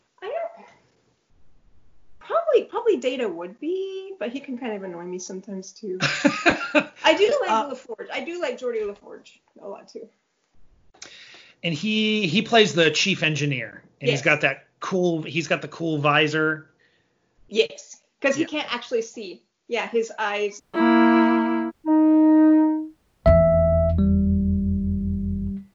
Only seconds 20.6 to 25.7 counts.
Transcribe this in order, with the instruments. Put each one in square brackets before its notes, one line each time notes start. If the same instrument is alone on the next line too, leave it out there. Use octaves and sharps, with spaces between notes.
[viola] A#3 E4
[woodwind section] D#4
[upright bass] F1 E2 [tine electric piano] E5
[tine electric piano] G3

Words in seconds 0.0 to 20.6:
I don't. Probably, probably Data would be, but he can kind of annoy me sometimes too. I do like Uh, LaForge. I do like Geordi LaForge a lot too. and he he plays the chief engineer, and he's got that cool. He's got the cool visor. Yes, because he Yeah. can't actually see. Yeah, his eyes.